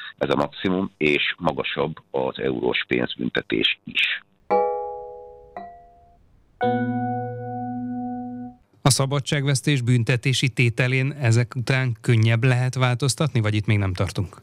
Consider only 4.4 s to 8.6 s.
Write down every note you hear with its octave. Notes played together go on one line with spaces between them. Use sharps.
G#4 B4 D#5 F5 G#5
F5
A#2 B3 F#5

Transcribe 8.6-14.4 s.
A szabadságvesztés büntetési tételén ezek után könnyebb lehet változtatni, vagy itt még nem tartunk?